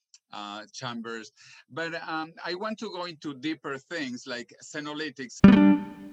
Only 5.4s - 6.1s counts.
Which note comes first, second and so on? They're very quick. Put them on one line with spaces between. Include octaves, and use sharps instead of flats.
G3 B3 A3 D4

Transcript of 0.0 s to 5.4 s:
uh, chambers, but um, I want to go into deeper things like senolytics.